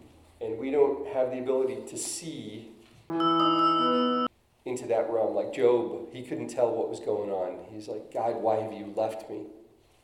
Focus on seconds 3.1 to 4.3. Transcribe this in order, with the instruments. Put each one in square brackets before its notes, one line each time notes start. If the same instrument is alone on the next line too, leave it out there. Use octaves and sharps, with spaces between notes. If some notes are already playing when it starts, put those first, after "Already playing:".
Already playing: [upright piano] E3
[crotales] E6
[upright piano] D#4 [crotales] D#6
[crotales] E6
[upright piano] B3